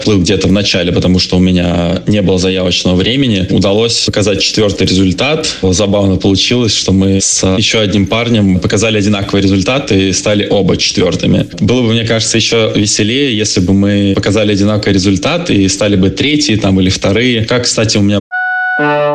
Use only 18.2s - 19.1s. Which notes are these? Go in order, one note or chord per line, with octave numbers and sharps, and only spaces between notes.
F#5
D3 D4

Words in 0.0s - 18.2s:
Плыл где-то в начале, потому что у меня не было заявочного времени. Удалось показать четвертый результат. Забавно получилось, что мы с еще одним парнем показали одинаковый результат и стали оба четвертыми. Было бы, мне кажется, еще веселее, если бы мы показали одинаковый результат и стали бы третьи там или вторые. Как, кстати, у меня